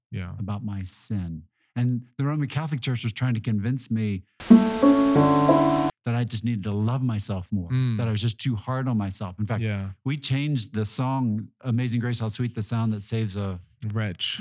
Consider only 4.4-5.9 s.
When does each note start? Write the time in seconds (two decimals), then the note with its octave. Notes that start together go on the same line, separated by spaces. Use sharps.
4.50 A3
4.82 C#4
5.15 D3
5.49 E4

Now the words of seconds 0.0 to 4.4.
Yeah. about my sin. And the Roman Catholic Church was trying to convince me